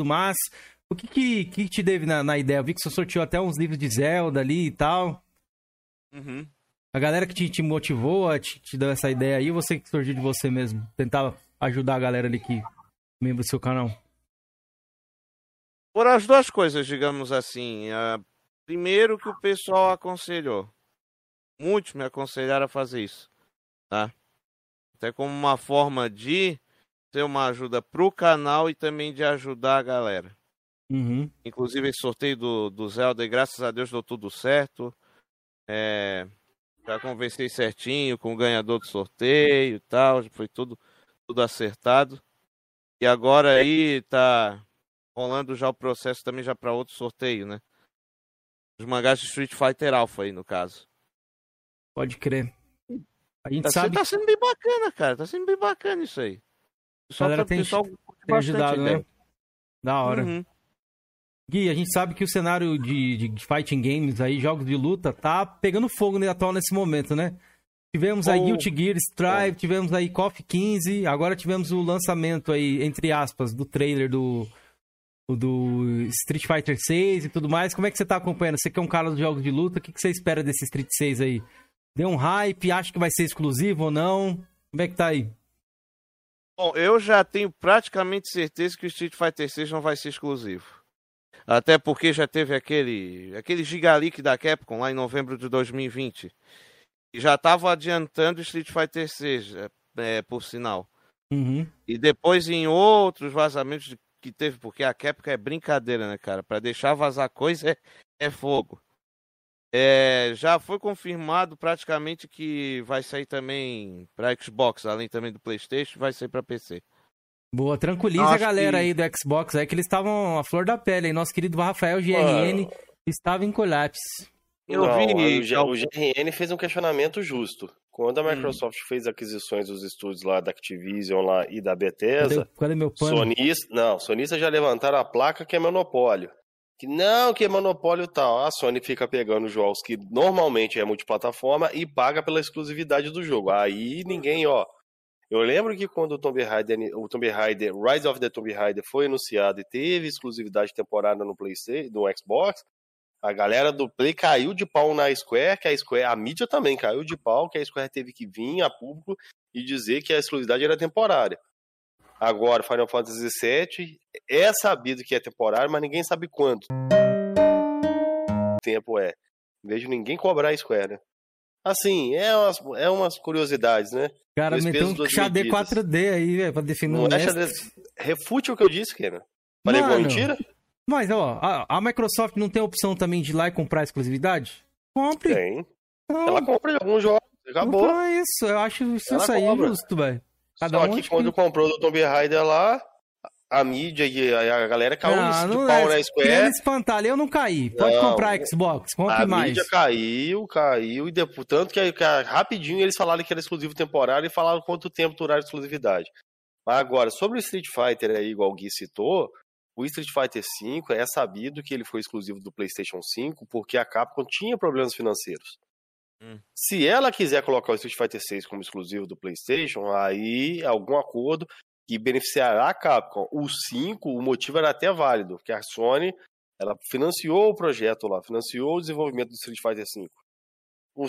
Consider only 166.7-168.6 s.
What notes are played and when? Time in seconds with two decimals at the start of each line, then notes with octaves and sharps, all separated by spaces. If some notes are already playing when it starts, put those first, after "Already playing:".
Already playing: C3
166.91 G3 D#5
167.36 D4 D#5
167.83 D#4
168.28 G#2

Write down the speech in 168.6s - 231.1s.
tempo é. Vejo ninguém cobrar a Square, né? Assim, é umas, é umas curiosidades, né? Cara, meteu um duas XAD medidas. 4D aí, velho, pra defender Não o é. Refute o que eu disse, Kenan. Falei alguma Mano, mentira? Mas, ó, a, a Microsoft não tem a opção também de ir lá e comprar exclusividade? Compre. Tem. Não, Ela compra de alguns jogos. Acabou. Então é isso, eu acho isso, isso aí cobra. justo, velho. Cada Só um que quando comprou do Tomb Raider lá, a mídia e a a galera caiu Ah, de não pau é. na Querendo Square. espantar ali, eu não caí. Pode Não, comprar Xbox, compre A mais. mídia caiu, caiu, e depois, tanto que, que rapidinho eles falaram que era exclusivo temporário e falaram quanto tempo duraram a exclusividade. Mas agora, sobre o Street Fighter aí, igual o Gui citou, o Street Fighter V é sabido que ele foi exclusivo do PlayStation 5 porque a Capcom tinha problemas financeiros. Hum. Se ela quiser colocar o Street Fighter 6 como exclusivo do PlayStation, aí algum acordo que beneficiará a Capcom. O 5, o motivo era até válido, porque a Sony ela financiou o projeto lá, financiou o desenvolvimento do Street Fighter V. O